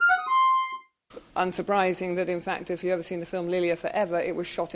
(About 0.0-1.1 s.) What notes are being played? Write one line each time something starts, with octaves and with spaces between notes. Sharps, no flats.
F6
F#5
D#6
C6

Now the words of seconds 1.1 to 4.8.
unsurprising that, in fact, if you've ever seen the film Lilya 4-ever, it was shot